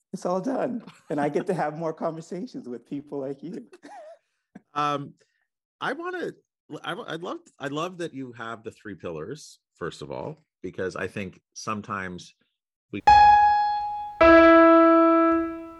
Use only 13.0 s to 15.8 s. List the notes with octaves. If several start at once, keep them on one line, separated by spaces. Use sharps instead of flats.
G#5
E4